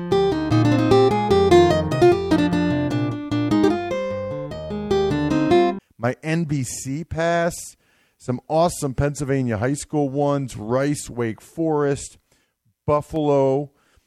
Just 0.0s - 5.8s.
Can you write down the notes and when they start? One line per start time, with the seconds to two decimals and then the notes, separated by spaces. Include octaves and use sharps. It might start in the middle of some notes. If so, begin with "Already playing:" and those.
Already playing: F3
0.11 D2 G4
0.31 D3 D#4
0.51 A#2 D#4
0.65 D4
0.72 C4
0.78 D#4
0.91 A#2 G4
1.11 G#3 G#4
1.31 F2 G4
1.51 D#3 F4
1.70 F2 D#5
1.91 C3 D#5
2.02 F4
2.11 F2 G4
2.31 F3 D#4
2.38 D4
2.51 F2 D4
2.70 C3
2.90 A#2 D4
3.11 D4
3.31 A#2 D4
3.51 G#3 D#4
3.64 G4
3.70 G2 F4
3.90 G3 C5
4.10 G2
4.31 D3
4.51 D#2 D#5
4.70 G#3
4.90 D#2 G4
5.10 D3 D4
5.30 C4 D#4
5.50 G3 F4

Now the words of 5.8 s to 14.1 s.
My NBC pass. some awesome Pennsylvania high school ones Rice, Wake Forest, Buffalo.